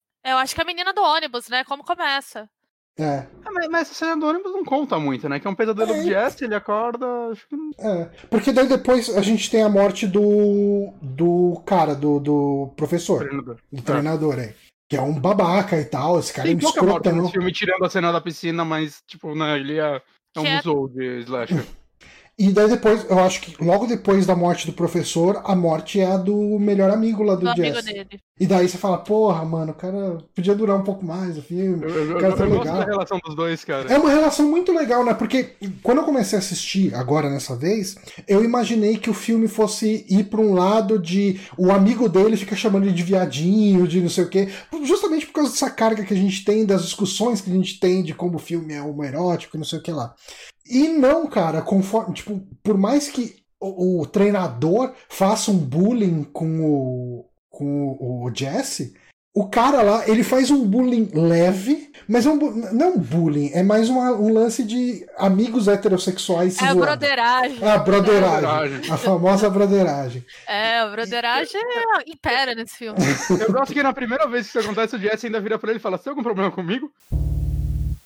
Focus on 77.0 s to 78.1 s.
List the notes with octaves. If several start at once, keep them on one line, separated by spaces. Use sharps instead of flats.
A1 D2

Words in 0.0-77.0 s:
Eu acho que é a menina do ônibus, né? Como começa. É. é. mas, mas, essa cena do ônibus não conta muito, né? Que é um pesadelo é. de S, ele acorda. Acho que não... É. Porque daí depois a gente tem a morte do. do cara, do, do professor. Treinador. Do treinador aí. Que é um babaca e tal. Esse cara tem é um escrotão. filme tirando a cena da piscina, mas, tipo, né, ele é, é um musou de slasher. E daí depois, eu acho que logo depois da morte do professor, a morte é a do melhor amigo lá do, do Jess. E daí você fala, porra, mano, o cara podia durar um pouco mais o filme. Eu, o cara eu, tá eu legal. da relação dos dois, cara. É uma relação muito legal, né? Porque quando eu comecei a assistir agora nessa vez, eu imaginei que o filme fosse ir pra um lado de o amigo dele fica chamando ele de viadinho, de não sei o quê. Justamente por causa dessa carga que a gente tem, das discussões que a gente tem de como o filme é homoerótico e não sei o que lá. E não, cara, conforme, tipo, por mais que o, o treinador faça um bullying com o, com o, o Jesse, o cara lá, ele faz um bullying leve, mas é um, não é um bullying, é mais uma, um lance de amigos heterossexuais se É a zoando. broderagem. Ah, broderagem. Broderagem. A famosa broderagem. É, a broderagem é- impera nesse filme. Eu gosto que na primeira vez que isso acontece, o Jesse ainda vira pra ele e fala: Você tem algum problema comigo?